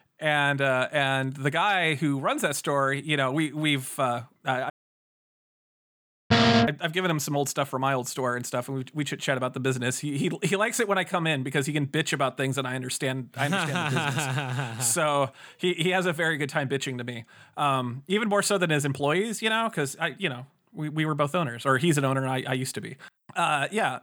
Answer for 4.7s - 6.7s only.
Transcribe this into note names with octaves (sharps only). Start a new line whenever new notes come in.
A2 C3 A#3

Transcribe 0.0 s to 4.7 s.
And uh, and the guy who runs that store, you know, we we've uh, I,